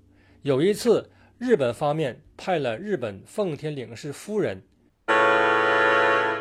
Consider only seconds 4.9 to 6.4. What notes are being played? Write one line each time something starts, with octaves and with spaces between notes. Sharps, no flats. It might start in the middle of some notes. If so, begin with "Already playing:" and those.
A2 C#3 F4 B4 C#5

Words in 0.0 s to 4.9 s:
有一次，日本方面派了日本奉天领事夫人，